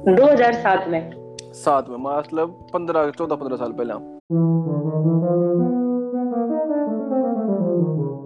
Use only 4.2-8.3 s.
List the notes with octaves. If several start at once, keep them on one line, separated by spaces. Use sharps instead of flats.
E3
D3
D#3
E3
F3
F3
B3
B3
A#3
D#4
D4
A3
C#4
C4
A#3
A3
G3
F3
D#3
C#3